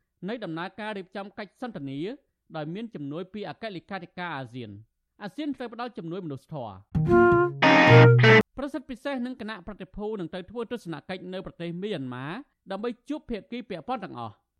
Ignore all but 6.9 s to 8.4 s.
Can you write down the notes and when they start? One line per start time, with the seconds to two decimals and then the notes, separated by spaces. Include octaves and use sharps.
6.95 D#3
7.07 D1 A#3 F4
7.31 C#3
7.63 F2 C#4 D#4
7.87 B2 A#4
8.24 G2 A3 A4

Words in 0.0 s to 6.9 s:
នៃដំណើរការរៀបចំកិច្ចសន្ទនាដោយមានជំនួយពីអគ្គលេខាធិការអាស៊ានអាស៊ានត្រូវផ្ដល់ជំនួយមនុស្សធម៌